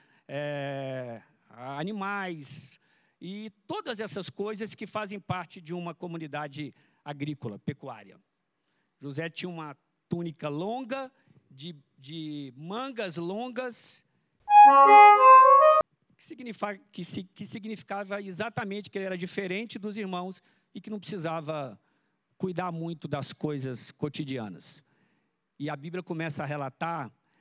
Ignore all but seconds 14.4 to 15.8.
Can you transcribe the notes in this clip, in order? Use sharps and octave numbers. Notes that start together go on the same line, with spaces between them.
G#5
C#4
G#4
C5
C#5
D#5